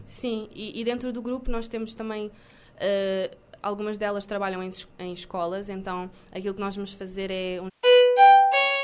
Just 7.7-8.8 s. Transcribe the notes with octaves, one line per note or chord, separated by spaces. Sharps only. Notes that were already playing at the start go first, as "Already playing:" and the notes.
B4
G5
C#5